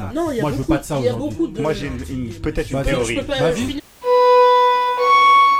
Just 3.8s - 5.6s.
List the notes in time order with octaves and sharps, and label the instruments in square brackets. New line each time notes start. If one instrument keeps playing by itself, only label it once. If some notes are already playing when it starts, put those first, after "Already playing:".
[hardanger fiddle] B4
C#6